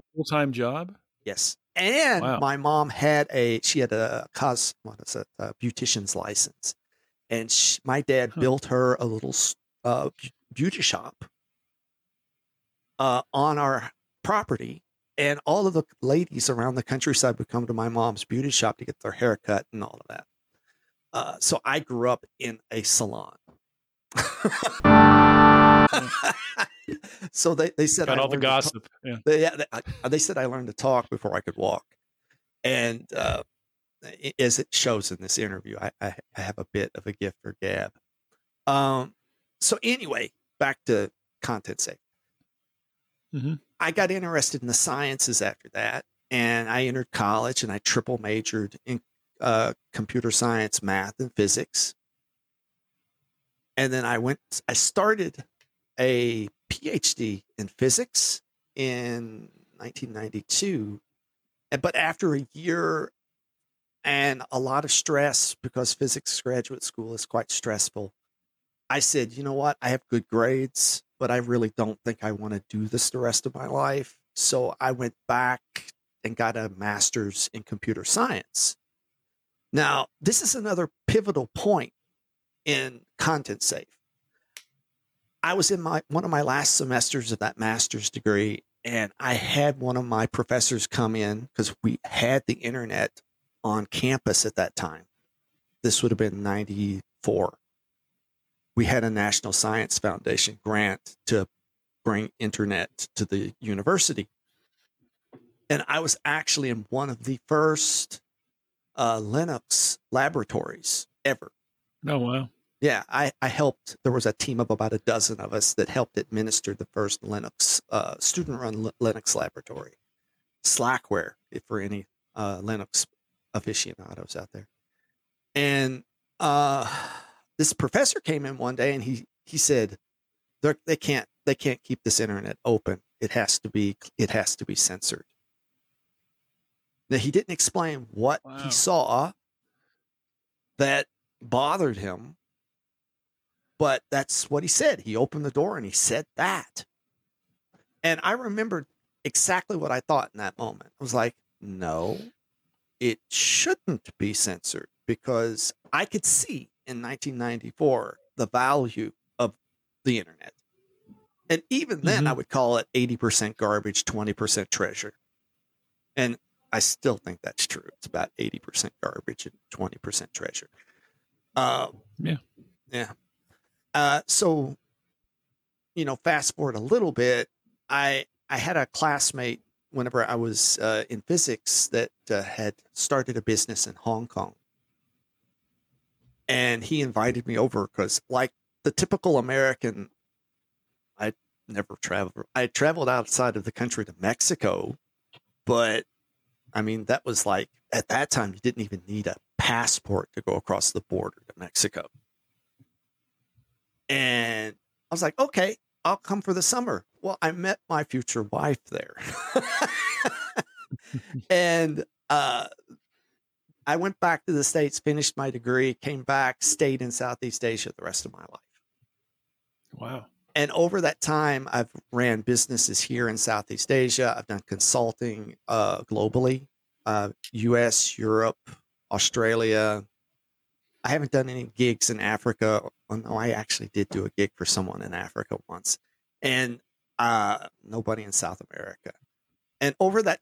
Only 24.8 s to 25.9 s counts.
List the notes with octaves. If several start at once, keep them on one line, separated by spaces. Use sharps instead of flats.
G2 D3 A3 D4
D4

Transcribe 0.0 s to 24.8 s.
a full time job. Yes. And Wow. my mom had a, she had a cos, what is it, a beautician's license. And sh my dad Huh. built her a little uh, beauty shop uh, on our property. And all of the ladies around the countryside would come to my mom's beauty shop to get their hair cut and all of that. Uh, so I grew up in a salon.